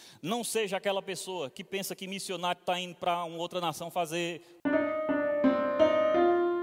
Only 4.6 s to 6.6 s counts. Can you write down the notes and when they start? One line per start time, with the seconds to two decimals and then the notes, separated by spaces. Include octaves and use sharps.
4.65 D4
4.73 D#4
5.09 D4
5.44 C4
5.79 D#4
6.14 F4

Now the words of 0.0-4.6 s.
não seja aquela pessoa que pensa que missionário está indo para uma outra nação fazer